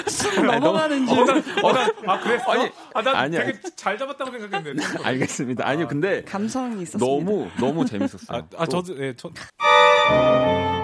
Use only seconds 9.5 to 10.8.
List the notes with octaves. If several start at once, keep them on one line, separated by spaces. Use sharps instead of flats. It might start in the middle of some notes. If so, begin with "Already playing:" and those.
B4 D5 A5 A#5 D6 D#6
D2 C3 D#5
F#2 A4